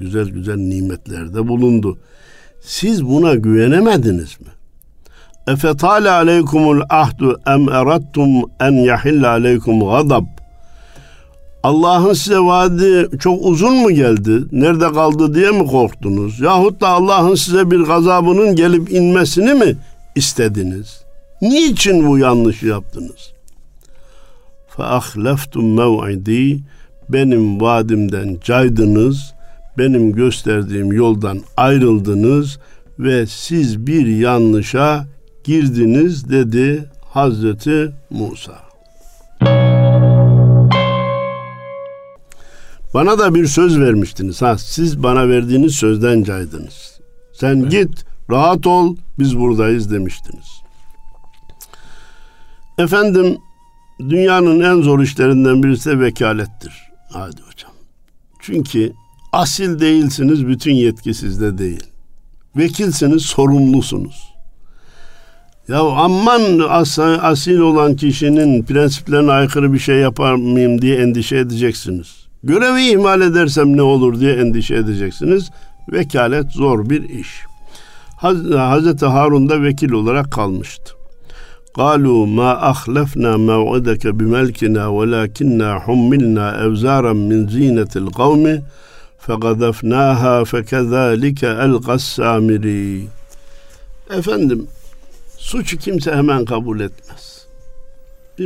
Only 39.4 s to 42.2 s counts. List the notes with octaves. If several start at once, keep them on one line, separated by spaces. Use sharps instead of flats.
B1 C#5
C#5 C6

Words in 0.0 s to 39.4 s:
güzel güzel nimetlerde bulundu. Siz buna güvenemediniz mi? Efetale aleykumul ahdu em erattum en yahilla aleykum gadab. Allah'ın size vaadi çok uzun mu geldi? Nerede kaldı diye mi korktunuz? Yahut da Allah'ın size bir gazabının gelip inmesini mi istediniz? Niçin bu yanlışı yaptınız? فَاَخْلَفْتُمْ مَوْعِد۪ي benim vaadimden caydınız, benim gösterdiğim yoldan ayrıldınız ve siz bir yanlışa girdiniz dedi Hazreti Musa.